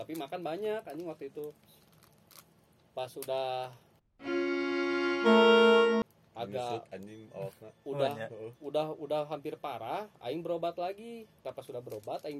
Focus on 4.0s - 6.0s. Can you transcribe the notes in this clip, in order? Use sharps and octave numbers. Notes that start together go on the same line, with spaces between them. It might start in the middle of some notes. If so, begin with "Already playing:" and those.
C#4 F4
A3 A#4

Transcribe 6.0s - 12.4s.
agak anjing awakna udah iya. Heeh. udah udah hampir parah aing berobat lagi Nah, pas sudah berobat aing